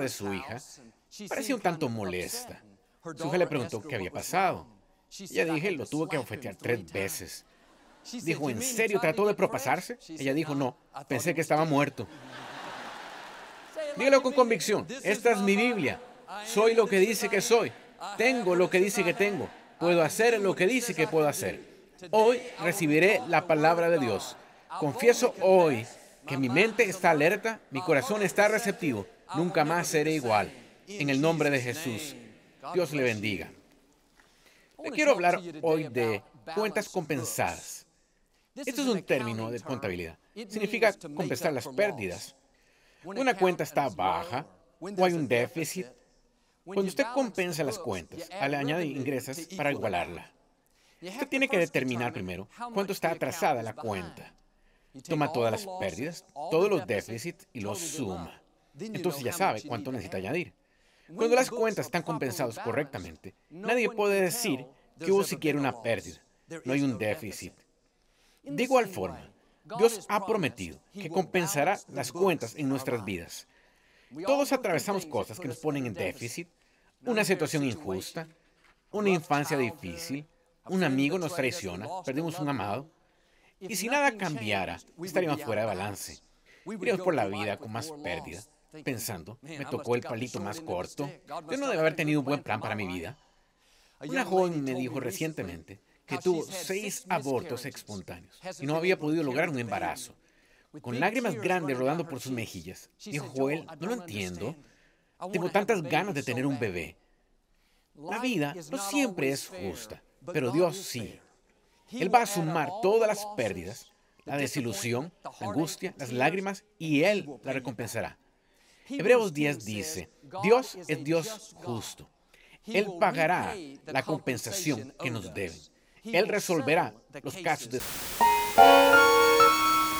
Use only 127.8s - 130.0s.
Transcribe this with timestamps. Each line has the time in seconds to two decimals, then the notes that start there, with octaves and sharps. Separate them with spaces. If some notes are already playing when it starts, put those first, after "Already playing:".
128.21 G#4 A#5
128.58 C#4 A#4 B4 C#5 F5 G5 A5
128.93 D#4 C#6 F6
129.40 E6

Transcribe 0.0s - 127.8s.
de su hija, parecía un tanto molesta. Su hija le preguntó qué había pasado. Ella dije, lo tuvo que ofetear tres veces. Dijo, ¿en serio trató de propasarse? Ella dijo, no, pensé que estaba muerto. Dígalo con convicción, esta es mi Biblia. Soy lo que dice que soy. Tengo lo que dice que tengo. Puedo hacer lo que dice que puedo hacer. Hoy recibiré la palabra de Dios. Confieso hoy que mi mente está alerta, mi corazón está receptivo. Nunca más seré igual. En el nombre de Jesús. Dios le bendiga. Le quiero hablar hoy de cuentas compensadas. Esto es un término de contabilidad. Significa compensar las pérdidas. Una cuenta está baja o hay un déficit. Cuando usted compensa las cuentas, le añade ingresos para igualarla. Usted tiene que determinar primero cuánto está atrasada la cuenta. Toma todas las pérdidas, todos los déficits y los suma. Entonces ya sabe cuánto necesita añadir. Cuando las cuentas están compensadas correctamente, nadie puede decir que hubo siquiera una pérdida. No hay un déficit. De igual forma, Dios ha prometido que compensará las cuentas en nuestras vidas. Todos atravesamos cosas que nos ponen en déficit, una situación injusta, una infancia difícil, un amigo nos traiciona, perdimos un amado, y si nada cambiara, estaríamos fuera de balance. Iríamos por la vida con más pérdida, pensando, me tocó el palito más corto, yo no debo haber tenido un buen plan para mi vida. Una joven me dijo recientemente que tuvo seis abortos espontáneos y no había podido lograr un embarazo. Con lágrimas grandes rodando por sus mejillas, dijo Joel, no lo entiendo. Tengo tantas ganas de tener un bebé. La vida no siempre es justa, pero Dios sí. Él va a sumar todas las pérdidas, la desilusión, la angustia, las lágrimas, y Él la recompensará. Hebreos 10 dice, Dios es Dios justo. Él pagará la compensación que nos deben. Él resolverá los casos de